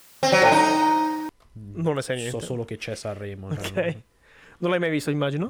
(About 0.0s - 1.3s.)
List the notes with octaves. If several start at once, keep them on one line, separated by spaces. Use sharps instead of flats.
C4
F#3
A2
D#4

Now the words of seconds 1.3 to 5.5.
Mm. Non ne sai niente. So solo che c'è Sanremo. cioè, Ok. non- Non l'hai mai visto, immagino?